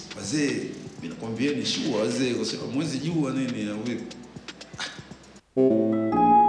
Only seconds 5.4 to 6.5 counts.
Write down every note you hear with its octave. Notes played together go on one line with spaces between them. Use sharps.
C3
A2
E5
A#1 G#4 G#5